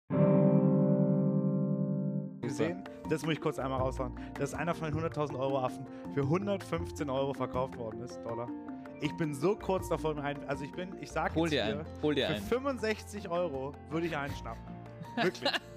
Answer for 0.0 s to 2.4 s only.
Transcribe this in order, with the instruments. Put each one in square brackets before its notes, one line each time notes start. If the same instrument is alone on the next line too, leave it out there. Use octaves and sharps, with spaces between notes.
[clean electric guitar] D3 D#3 F#3 G3 C4 D4